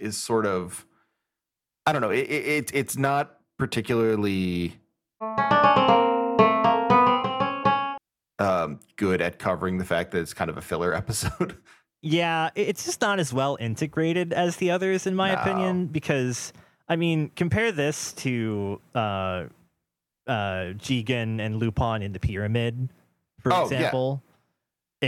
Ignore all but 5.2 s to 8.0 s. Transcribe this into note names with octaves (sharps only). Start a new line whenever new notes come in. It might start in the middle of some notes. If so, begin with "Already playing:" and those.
Already playing: A3
C#4
D4
C#4
C4
A#3
A3
A#3
B3
C4
C4
C#4
C#4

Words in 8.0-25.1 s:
um, good at covering the fact that it's kind of a filler episode. yeah, it's just not as well integrated as the others, in my no. opinion, because I mean, compare this to uh, uh, Jigen and Lupin in the Pyramid, for oh, example. Yeah.